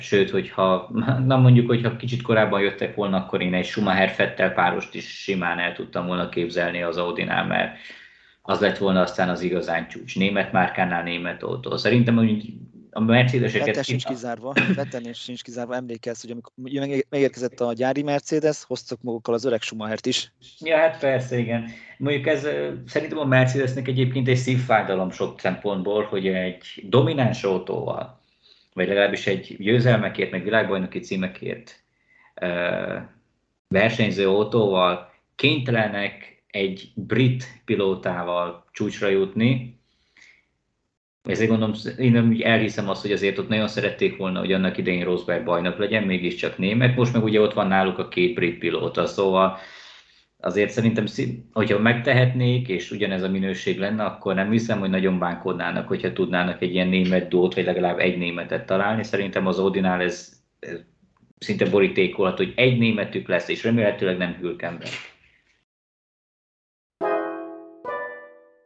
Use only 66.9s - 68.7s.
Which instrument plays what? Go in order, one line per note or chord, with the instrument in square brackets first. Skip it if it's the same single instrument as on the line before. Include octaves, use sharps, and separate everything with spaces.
[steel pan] E4 F#4 G#4 C5 D#5 G#5
B4 D5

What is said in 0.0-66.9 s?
Sőt, hogyha, na mondjuk, hogyha kicsit korábban jöttek volna, akkor én egy Schumacher-Fettel párost is simán el tudtam volna képzelni az Audinál, mert az lett volna aztán az igazán csúcs. Német márkánál német autó. Szerintem hogy a Mercedeseket... Vettel sincs kizárva, Vettel sincs kizárva, emlékezz, hogy amikor megérkezett a gyári Mercedes, hoztak magukkal az öreg Schumachert is. Ja, hát persze, igen. Mondjuk ez szerintem a Mercedesnek egyébként egy szívfájdalom sok szempontból, hogy egy domináns autóval, vagy legalábbis egy győzelmekért, meg világbajnoki címekért versenyző autóval kénytelenek egy brit pilótával csúcsra jutni, ezért gondolom, én nem elhiszem azt, hogy azért ott nagyon szerették volna, hogy annak idején Rosberg bajnok legyen, mégiscsak német, most meg ugye ott van náluk a két brit pilóta, szóval azért szerintem, hogyha megtehetnék, és ugyanez a minőség lenne, akkor nem hiszem, hogy nagyon bánkodnának, hogyha tudnának egy ilyen német dót, vagy legalább egy németet találni. Szerintem az Audinál ez, ez szinte borítékolhat, hogy egy németük lesz, és remélhetőleg nem Hülkenberg.